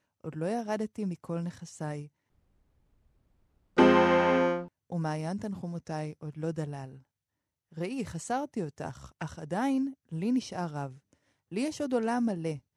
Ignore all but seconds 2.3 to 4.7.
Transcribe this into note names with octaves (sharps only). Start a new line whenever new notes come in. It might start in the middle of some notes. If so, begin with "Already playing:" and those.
F2 F3 G#3 C4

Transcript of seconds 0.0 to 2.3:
עוד לא ירדתי מכל נכסיי,